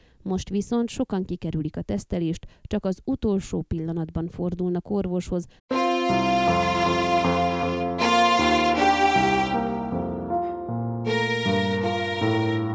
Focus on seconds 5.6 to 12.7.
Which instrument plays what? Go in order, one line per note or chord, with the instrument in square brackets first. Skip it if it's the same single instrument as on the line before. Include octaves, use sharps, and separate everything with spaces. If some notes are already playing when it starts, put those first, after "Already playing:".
[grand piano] C4 [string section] F4
[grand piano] C2
F2
F2
F2
F2
[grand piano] A#3 [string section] F4
[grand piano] D#2
[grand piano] D4 [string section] G4
[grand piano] C2
A#3
F2
F4
A#2
[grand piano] A3 [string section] A#4
[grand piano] G2
[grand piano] F4 [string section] A#4
[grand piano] A2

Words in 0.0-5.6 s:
Most viszont sokan kikerülik a tesztelést, csak az utolsó pillanatban fordulnak orvoshoz,